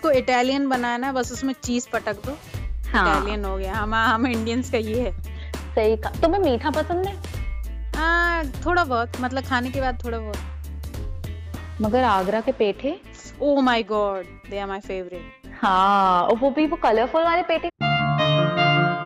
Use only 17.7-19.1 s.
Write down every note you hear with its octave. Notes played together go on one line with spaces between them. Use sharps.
D2 F5
D2
D3 D#5
F3
D3 F5
F3